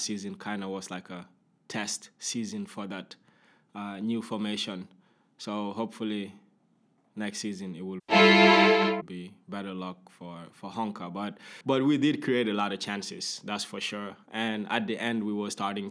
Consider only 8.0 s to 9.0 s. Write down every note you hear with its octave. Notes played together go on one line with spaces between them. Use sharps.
G3 E4 F4 A4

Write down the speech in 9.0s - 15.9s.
be better luck for for Honka. But but we did create a lot of chances, that's for sure. And at the end, we were starting